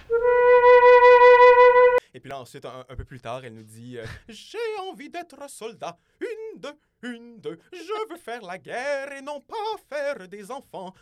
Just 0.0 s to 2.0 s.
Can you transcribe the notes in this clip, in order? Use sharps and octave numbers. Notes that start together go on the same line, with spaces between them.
A#4
B4